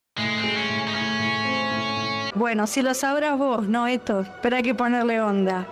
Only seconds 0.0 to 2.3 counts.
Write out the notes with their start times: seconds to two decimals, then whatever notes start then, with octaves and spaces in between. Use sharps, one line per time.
0.18 A2 G#3
0.38 C4
0.44 G#3
0.57 C#4
0.69 A2
0.88 D#4
0.94 A2 C#4
1.19 A2
1.45 C4
1.71 A2
1.96 A2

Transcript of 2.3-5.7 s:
Bueno, si lo sabrás vos, no esto, pero hay que ponerle onda.